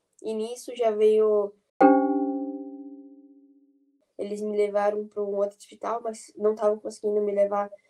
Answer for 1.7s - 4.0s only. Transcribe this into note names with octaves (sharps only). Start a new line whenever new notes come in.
C#4 D4 G4 C5 G5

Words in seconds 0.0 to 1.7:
E nisso já veio.